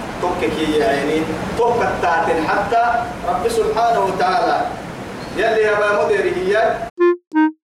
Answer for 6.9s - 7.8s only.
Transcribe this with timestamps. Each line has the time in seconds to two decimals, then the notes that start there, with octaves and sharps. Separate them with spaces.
7.00 F4
7.35 D#4